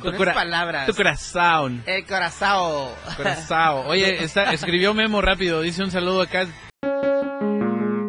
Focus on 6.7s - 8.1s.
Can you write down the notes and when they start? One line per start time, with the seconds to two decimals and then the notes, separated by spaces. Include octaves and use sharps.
6.83 C#4
7.03 C#4
7.22 C#4
7.41 G#3
7.61 A#2
7.80 G#3